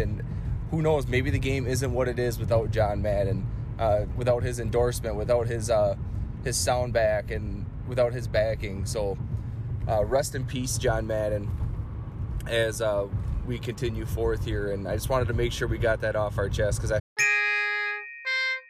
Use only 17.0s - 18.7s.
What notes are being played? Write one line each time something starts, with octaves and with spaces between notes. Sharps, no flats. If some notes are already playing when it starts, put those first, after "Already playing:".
G#4 A#6 D7 D#7
C5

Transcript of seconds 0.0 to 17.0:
And who knows, maybe the game isn't what it is without John Madden, uh, without his endorsement, without his uh, his sound back, and without his backing. So uh, rest in peace, John Madden, as uh, we continue forth here. And I just wanted to make sure we got that off our chest because I